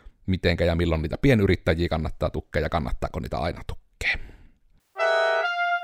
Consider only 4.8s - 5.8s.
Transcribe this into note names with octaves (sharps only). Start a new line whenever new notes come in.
G4 G#4 A#4 D#5 E5 F#5
F5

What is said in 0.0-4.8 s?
mitenkä ja milloin niitä pienyrittäjiä kannattaa tukea ja kannattaako niitä aina tukea.